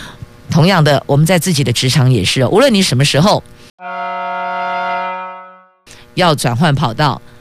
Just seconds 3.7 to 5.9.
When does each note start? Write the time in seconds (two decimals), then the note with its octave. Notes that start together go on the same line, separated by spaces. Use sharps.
3.81 F#3 F5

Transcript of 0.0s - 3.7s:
同样的，我们在自己的职场也是，无论你什么时候。